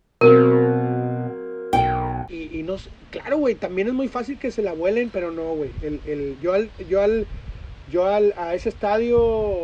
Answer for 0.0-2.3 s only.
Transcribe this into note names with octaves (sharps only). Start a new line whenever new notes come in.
B2 F#3 A#3 C4 A#4
B1 G5